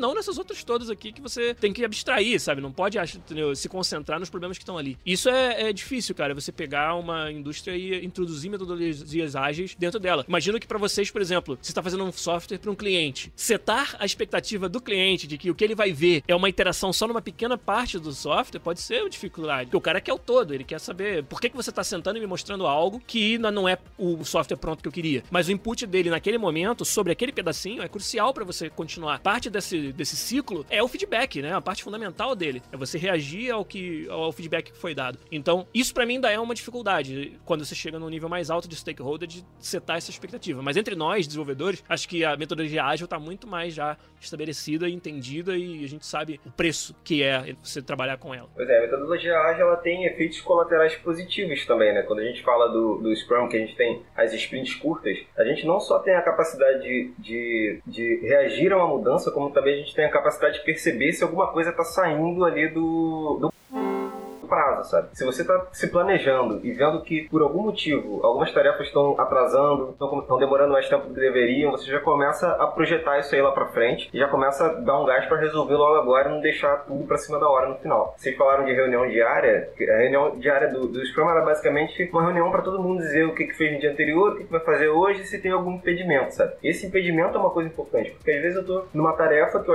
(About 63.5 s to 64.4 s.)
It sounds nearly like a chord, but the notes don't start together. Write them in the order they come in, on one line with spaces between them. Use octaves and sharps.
C4 A3 G3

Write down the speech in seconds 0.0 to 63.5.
não nessas outras todas aqui que você tem que abstrair, sabe? Não pode entendeu? se concentrar nos problemas que estão ali. Isso é, é difícil, cara, você pegar uma indústria e introduzir metodologias ágeis dentro dela. Imagino que para vocês, por exemplo, você está fazendo um software para um cliente, setar a expectativa do cliente de que o que ele vai ver é uma interação só numa pequena parte do software pode ser uma dificuldade. Porque o cara quer o todo, ele quer saber por que, que você está sentando e me mostrando algo que não é o software pronto que eu queria. Mas o input dele naquele momento, sobre aquele pedacinho, é crucial para você continuar. Parte desse, desse ciclo é o feedback, né? A parte fundamental dele. É você reagir ao, que, ao feedback que foi dado. Então, isso para mim ainda é uma dificuldade quando você chega num nível mais alto de stakeholder de setar essa expectativa. Mas entre nós, desenvolvedores, acho que a metodologia ágil está muito mais já estabelecida e entendida e a gente sabe o preço que é você trabalhar trabalhar com ela. Pois é, a metodologia ágil ela tem efeitos colaterais positivos também, né? Quando a gente fala do, do Scrum, que a gente tem as sprints curtas, a gente não só tem a capacidade de, de, de reagir a uma mudança, como também a gente tem a capacidade de perceber se alguma coisa está saindo ali do, do